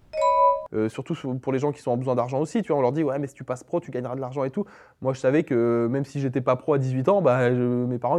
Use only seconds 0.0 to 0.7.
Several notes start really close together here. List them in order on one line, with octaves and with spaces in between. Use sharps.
D#5 C#5 B5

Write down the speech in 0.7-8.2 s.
Surtout sur- pour les gens qui sont en besoin d'argent aussi. Tu vois, on leur dit ouais, mais si tu passes pro, tu gagneras de l'argent et tout. Moi, je savais que même si j'étais pas pro à 18 ans, bah, mes parents